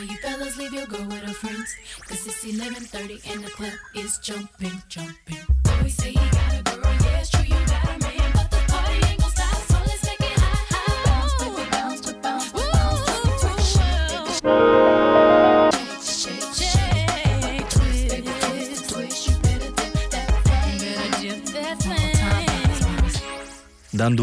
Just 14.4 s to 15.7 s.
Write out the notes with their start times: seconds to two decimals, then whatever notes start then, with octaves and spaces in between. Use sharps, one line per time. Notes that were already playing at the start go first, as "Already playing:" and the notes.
14.44 A#2 G#3 D#4 C5
14.58 A#4
14.73 C5
14.87 D#5
15.01 C#5
15.15 D#5
15.29 F5
15.44 F#5